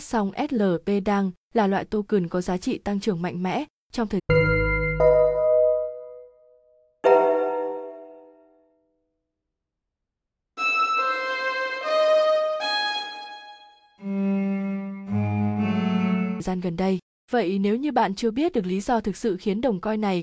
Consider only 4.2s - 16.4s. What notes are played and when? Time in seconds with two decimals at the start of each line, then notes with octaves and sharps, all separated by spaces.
4.29 G#1 D#3 B4 F6 C7
5.00 B4 D#5
7.04 D#4 G4 B4 E5 F#5 A#5
10.58 E6
10.98 C5
11.84 D#5
12.61 G#5
14.03 G3
15.08 G#2
15.58 F#3 A3